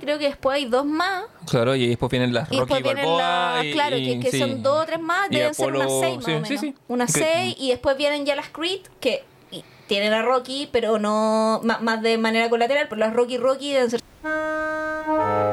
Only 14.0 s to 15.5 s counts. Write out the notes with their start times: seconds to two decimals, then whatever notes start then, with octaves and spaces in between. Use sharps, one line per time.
14.24 D#4
15.06 D#4
15.19 G#2 A4